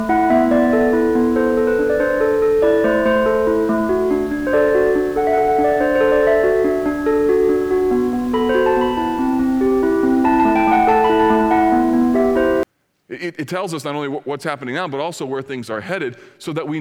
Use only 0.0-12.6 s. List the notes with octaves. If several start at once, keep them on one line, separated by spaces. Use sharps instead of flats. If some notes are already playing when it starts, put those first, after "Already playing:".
Already playing: A3
E4 F#5
B3 E5
B3 D5
A4
E4
B3
A4 C5
A4
B4
D4
D5
D4 C5
A4
A4
E4 D5
A3 C5
A3 C5
A4
E4
A3
F#4
D4
D4
C5
A4 D5
F#4
D4
A4 F#5
E5
F#5
A4
F#5
D4
D5
D4 C5
C5
A4
D5
A4 E5
F#4
D4
D4
A4
F#4
D4
F#4
B3
B3
A4 B5
C5
F#4
A5
B3 B5
E4 A5
C4
C4
G4
E4
C4
E4 A5
A5
A3
G5
A3 F#5
A4 A5
B5
E4
A5
A3
E4 F#5
B3
B3
G4 E5
E4 C5